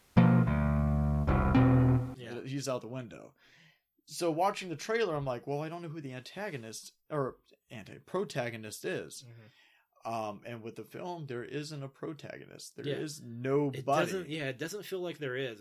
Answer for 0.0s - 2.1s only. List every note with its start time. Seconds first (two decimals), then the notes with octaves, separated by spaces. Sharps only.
0.17 B2 F3 A#3
0.47 D2
1.27 E1 C2
1.55 E1 B2 C4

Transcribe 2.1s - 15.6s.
Yeah. He's out the window. So watching the trailer, I'm like, well, I don't know who the antagonist or anti protagonist is. Mhm. Um, and with the film, there isn't a protagonist. There Yeah. is It nobody. doesn't. Yeah, it doesn't feel like there is.